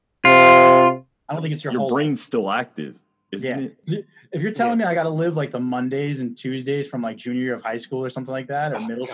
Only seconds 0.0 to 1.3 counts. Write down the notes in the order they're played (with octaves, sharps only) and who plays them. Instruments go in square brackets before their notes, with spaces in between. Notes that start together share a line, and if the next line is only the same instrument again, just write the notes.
[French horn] C3 [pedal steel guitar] F4